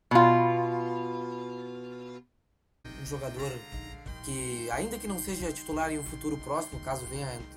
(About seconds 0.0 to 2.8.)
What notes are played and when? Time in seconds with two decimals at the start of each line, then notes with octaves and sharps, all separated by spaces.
0.11 B2 F4